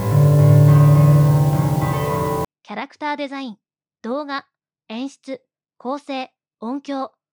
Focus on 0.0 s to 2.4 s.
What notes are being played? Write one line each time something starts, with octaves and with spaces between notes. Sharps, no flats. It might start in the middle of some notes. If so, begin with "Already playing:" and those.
Already playing: A1 G2 A4 B4
D3
A1
E2
E3
C3
F1
E2 B4
A4
F1 B4